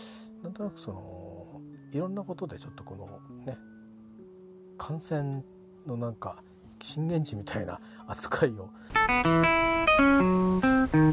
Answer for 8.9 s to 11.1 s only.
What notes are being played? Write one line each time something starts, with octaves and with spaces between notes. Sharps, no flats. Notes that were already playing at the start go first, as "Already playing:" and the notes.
A4
B3
E3
E4
D#5
C#4
F#3
C4
D#3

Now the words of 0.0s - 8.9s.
なんとなくそのいろんなことでちょっとこのね感染のなんか震源地みたいな扱いを、